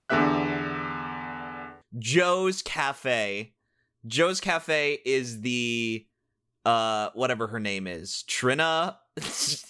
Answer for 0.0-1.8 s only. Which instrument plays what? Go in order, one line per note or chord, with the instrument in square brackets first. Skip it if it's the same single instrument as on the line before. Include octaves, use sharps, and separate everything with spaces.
[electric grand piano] E2 D3 B3 G4 E5 F#6